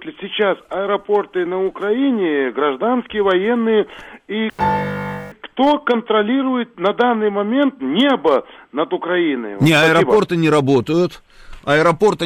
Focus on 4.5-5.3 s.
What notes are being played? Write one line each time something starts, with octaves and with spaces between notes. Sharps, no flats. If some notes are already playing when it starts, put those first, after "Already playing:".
G1 A5